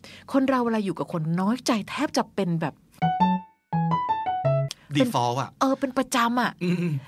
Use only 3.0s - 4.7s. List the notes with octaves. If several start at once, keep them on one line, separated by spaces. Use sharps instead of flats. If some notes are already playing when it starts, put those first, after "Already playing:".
E3 F#5
F#3 A5
E3 G#5
B5
A5
F#5
C#3 E5